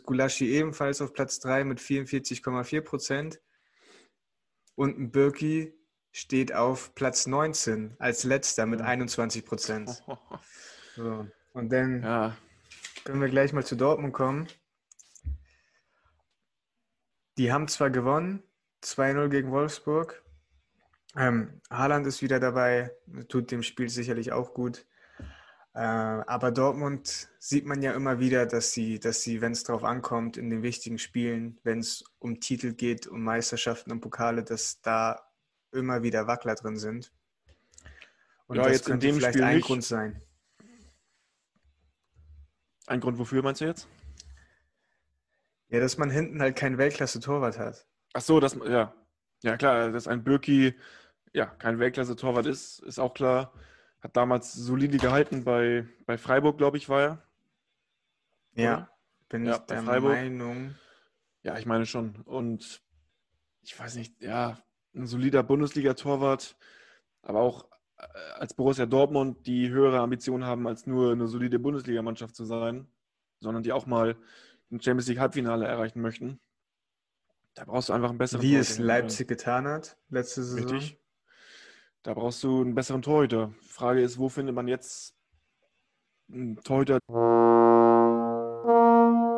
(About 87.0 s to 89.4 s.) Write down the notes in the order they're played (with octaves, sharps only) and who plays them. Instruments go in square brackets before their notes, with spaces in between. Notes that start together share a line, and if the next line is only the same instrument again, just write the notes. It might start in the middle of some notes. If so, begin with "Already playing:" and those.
[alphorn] A#2
A#3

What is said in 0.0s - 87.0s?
Gulaschi ebenfalls auf Platz 3 mit 44,4 Prozent. Und ein Birki steht auf Platz 19 als letzter mit 21 Prozent. So. Und dann ja. können wir gleich mal zu Dortmund kommen. Die haben zwar gewonnen, 2-0 gegen Wolfsburg. Ähm, Haaland ist wieder dabei, tut dem Spiel sicherlich auch gut. Äh, aber Dortmund sieht man ja immer wieder, dass sie, dass sie, wenn es darauf ankommt, in den wichtigen Spielen, wenn es um Titel geht, um Meisterschaften und Pokale, dass da immer wieder Wackler drin sind. Und ja, das jetzt könnte in dem vielleicht Spiel ein nicht. Grund sein. Ein Grund wofür meinst du jetzt? Ja, dass man hinten halt keinen Weltklasse-Torwart hat. Ach so, das, ja. Ja, klar, dass ein Birki ja, kein Weltklasse-Torwart ist, ist auch klar. Hat damals solide gehalten bei, bei Freiburg, glaube ich, war er. Ja, Oder? bin Ja, ich der Freiburg. Meinung. Ja, ich meine schon. Und ich weiß nicht, ja, ein solider Bundesliga-Torwart, aber auch äh, als Borussia Dortmund, die höhere Ambitionen haben, als nur eine solide Bundesligamannschaft zu sein, sondern die auch mal ein Champions League Halbfinale erreichen möchten. Da brauchst du einfach einen besseren Wie es Torhüter. Leipzig getan hat letzte Saison. Richtig. Da brauchst du einen besseren Torhüter. Frage ist, wo findet man jetzt einen Torhüter,